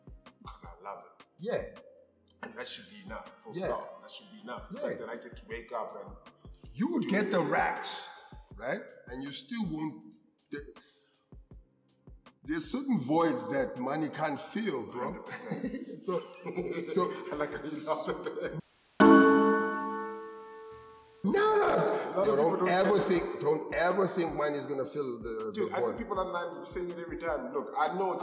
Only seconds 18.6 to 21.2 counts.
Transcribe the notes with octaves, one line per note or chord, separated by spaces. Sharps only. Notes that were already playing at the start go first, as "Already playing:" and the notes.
G#3 C#4 E4 A4 C#6 F#6